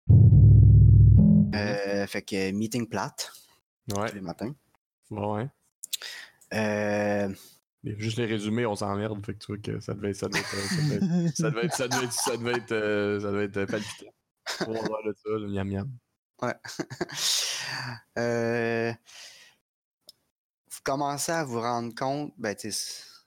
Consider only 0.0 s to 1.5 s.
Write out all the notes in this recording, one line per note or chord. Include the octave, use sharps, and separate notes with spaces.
F#2 A2 C#3 F3
C2 G#2 D3
E3 G#3